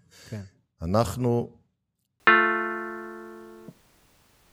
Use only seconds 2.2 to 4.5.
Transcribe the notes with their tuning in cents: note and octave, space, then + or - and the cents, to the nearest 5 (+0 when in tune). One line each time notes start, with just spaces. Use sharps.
A3 +0 F4 +0